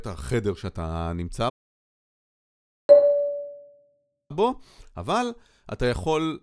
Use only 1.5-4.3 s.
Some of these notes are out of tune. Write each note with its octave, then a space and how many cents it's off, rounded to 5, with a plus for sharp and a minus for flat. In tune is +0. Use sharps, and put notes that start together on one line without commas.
D5 -35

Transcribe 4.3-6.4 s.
בו, אבל אתה יכול